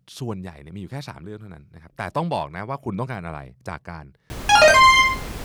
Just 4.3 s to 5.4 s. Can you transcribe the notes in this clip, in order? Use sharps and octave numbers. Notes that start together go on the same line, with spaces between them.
G#5
F6
D#5
G6
C6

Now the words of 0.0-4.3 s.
ส่วนใหญ่เนี่ยมีอยู่แค่ 3 เรื่องเท่านั้นนะครับแต่ต้องบอกนะว่าคุณต้องการอะไร จากการ